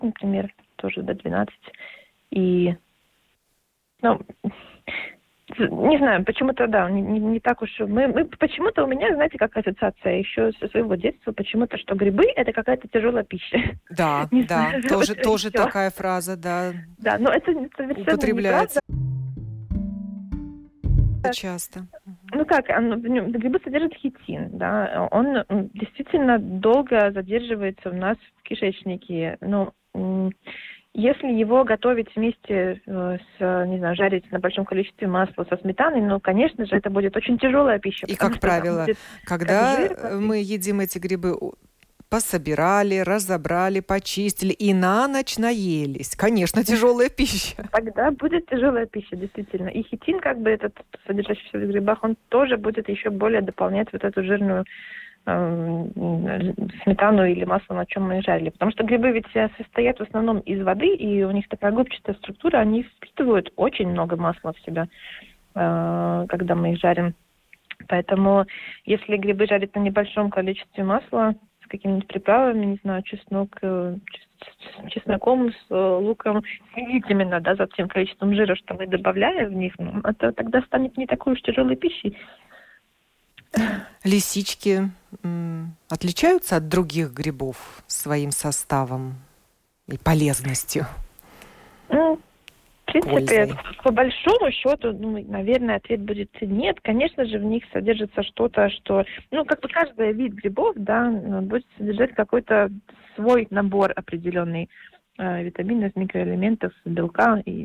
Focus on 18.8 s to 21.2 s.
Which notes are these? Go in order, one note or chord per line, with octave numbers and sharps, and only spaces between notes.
C3 D#3
A2
G3 A3
D4
F#1 C2
D2 G#2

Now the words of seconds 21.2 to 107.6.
неправда. часто. Ну как, оно, грибы содержат хитин, да, он действительно долго задерживается у нас в кишечнике, но если его готовить вместе э, с, не знаю, жарить на большом количестве масла со сметаной, ну, конечно же, это будет очень тяжелая пища. И, как правило, когда жир, мы едим эти грибы, пособирали, разобрали, почистили и на ночь наелись. Конечно, тяжелая пища. Тогда будет тяжелая пища, действительно. И хитин, как бы этот, содержащийся в грибах, он тоже будет еще более дополнять вот эту жирную сметану или масло, на чем мы жарили. Потому что грибы ведь состоят в основном из воды, и у них такая губчатая структура, они впитывают очень много масла в себя, э, когда мы их жарим. Поэтому если грибы жарить на небольшом количестве масла, с какими-нибудь приправами, не знаю, чеснок, э, чесноком, с луком, следить именно, да, за тем количеством жира, что мы добавляем в них, ну, это тогда станет не такой уж тяжелой пищей. Лисички отличаются от других грибов своим составом и полезностью? Ну, в принципе, Пользой. по большому счету, ну, наверное, ответ будет нет. Конечно же, в них содержится что-то, что, ну, как бы каждый вид грибов, да, будет содержать какой-то свой набор определенный э, витаминов, микроэлементов, белка и,